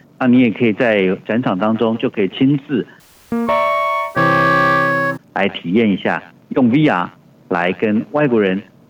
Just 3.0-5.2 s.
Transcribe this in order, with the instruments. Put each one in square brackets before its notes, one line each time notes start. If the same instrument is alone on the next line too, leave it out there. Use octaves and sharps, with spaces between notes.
[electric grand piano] A#3
[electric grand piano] D5 E5 A#5 [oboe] C#6
[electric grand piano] C3 E3 C4 [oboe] G4 [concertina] C#5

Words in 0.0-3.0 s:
那你也可以在展场当中就可以亲自